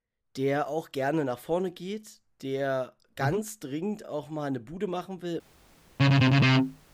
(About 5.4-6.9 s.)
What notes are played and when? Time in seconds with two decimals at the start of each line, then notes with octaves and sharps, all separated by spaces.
6.00 C#3
6.11 C#3
6.21 C3
6.32 C#3
6.42 C3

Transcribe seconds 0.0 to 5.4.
der auch gerne nach vorne geht, der ganz dringend auch mal eine Bude machen will